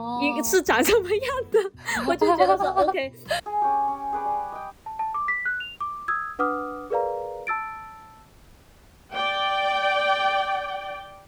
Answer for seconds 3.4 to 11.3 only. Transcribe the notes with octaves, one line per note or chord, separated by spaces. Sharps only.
G#4
C#4 G4
C#4
G#4 B4 D5
G3
D#5 G5
A5
A5
D6
B6
F#6
F7
D6
D#6 E6 G#6
D4 B4 F#5 D6 D#6 F6
G#4 A#4 B4 D5 F5 A#5
A5 E6 A6 D7
D5 G5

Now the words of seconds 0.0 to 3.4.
一是长什么样的，我就觉得说 OK。